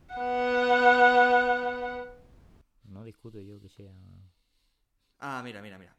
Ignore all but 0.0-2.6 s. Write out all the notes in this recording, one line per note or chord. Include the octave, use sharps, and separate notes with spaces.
B3 F#5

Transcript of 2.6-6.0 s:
No discuto yo que sea... Ah, mira, mira, mira.